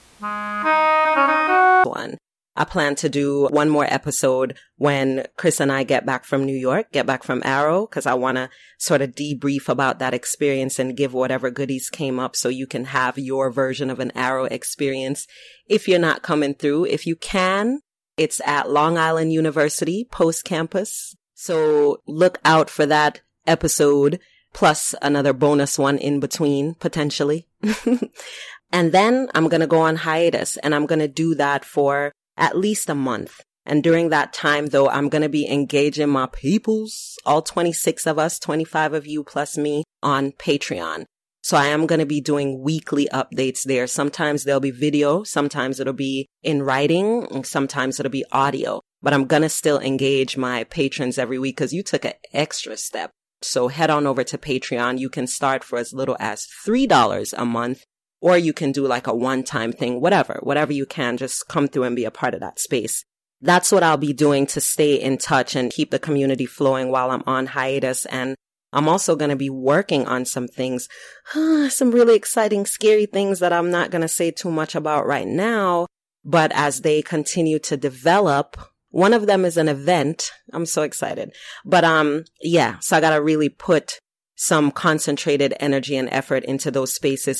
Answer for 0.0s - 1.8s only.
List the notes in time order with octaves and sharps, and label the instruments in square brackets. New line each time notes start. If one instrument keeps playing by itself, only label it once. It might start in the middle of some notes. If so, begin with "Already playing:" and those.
[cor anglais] G#3
D#4
D#4
C#4
D#4
F#4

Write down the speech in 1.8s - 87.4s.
one. I plan to do one more episode when Chris and I get back from New York, get back from AERO, because I want to sort of debrief about that experience and give whatever goodies came up so you can have your version of an AERO experience. If you're not coming through, if you can, it's at Long Island University post campus. So look out for that episode plus another bonus one in between potentially. and then I'm going to go on hiatus and I'm going to do that for at least a month. And during that time, though, I'm going to be engaging my peoples, all 26 of us, 25 of you plus me on Patreon. So I am going to be doing weekly updates there. Sometimes there'll be video. Sometimes it'll be in writing. sometimes it'll be audio, but I'm going to still engage my patrons every week because you took an extra step. So head on over to Patreon. You can start for as little as $3 a month or you can do like a one time thing, whatever, whatever you can. Just come through and be a part of that space. that's what I'll be doing to stay in touch and keep the community flowing while I'm on hiatus. And I'm also going to be working on some things, some really exciting, scary things that I'm not going to say too much about right now. But as they continue to develop, one of them is an event. I'm so excited. But, um, yeah, so I got to really put some concentrated energy and effort into those spaces.